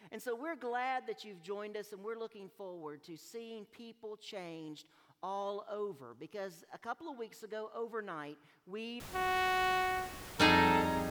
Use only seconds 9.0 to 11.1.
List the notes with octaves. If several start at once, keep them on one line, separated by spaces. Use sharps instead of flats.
F#4
F2 G3 D#4 G#4 A4 A#5